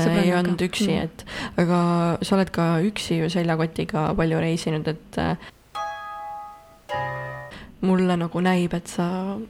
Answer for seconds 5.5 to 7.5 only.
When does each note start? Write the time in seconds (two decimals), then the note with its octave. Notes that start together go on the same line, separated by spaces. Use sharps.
5.75 E5 G#5 C#6 D#6
6.89 C2 F4 G#4 C5 D5 G#5 B5 A#6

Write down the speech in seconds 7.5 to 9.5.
mulle nagu näib, et sa